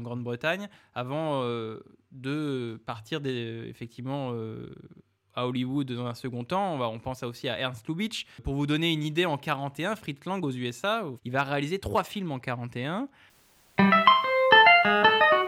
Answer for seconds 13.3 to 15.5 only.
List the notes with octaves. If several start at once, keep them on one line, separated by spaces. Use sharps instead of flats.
G3
E5
C6
C5
A4
F5
G#3
A4
D#5
F#4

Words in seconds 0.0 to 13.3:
Grande-Bretagne avant de partir effectivement à Hollywood dans un second temps. On, va, on pense aussi à Ernst Lubitsch. Pour vous donner une idée, en 41, Fritz Lang aux USA, il va réaliser trois films en 41,